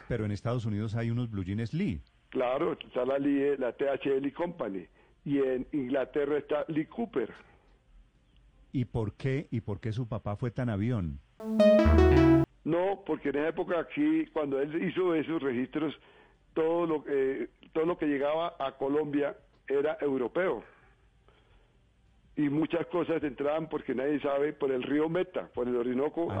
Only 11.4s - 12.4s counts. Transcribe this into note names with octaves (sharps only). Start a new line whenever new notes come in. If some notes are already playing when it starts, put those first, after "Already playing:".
Already playing: A3
G#3 D#5
E4
D#2
F#4
C#3
E4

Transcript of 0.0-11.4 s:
Pero en Estados Unidos hay unos blue jeans Lee. Claro, está la, Lee, la THL Company y en Inglaterra está Lee Cooper. ¿Y por qué, y por qué su papá fue tan avión?